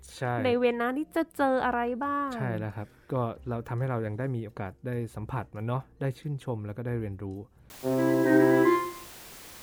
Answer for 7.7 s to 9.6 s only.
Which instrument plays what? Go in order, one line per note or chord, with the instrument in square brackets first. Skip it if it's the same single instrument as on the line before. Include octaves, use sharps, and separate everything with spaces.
[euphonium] C3
[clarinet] E4
E4
[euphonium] C3 [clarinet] D#4
[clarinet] E4
E4
F4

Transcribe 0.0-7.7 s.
ใช่ในเวียนนานี่จะเจออะไรบ้าง ใช่แล้วครับ ก็เราทำให้เรายังได้มีโอกาสได้สัมผัสมันเนาะได้ชื่นชมแล้วก็ได้เรียนรู้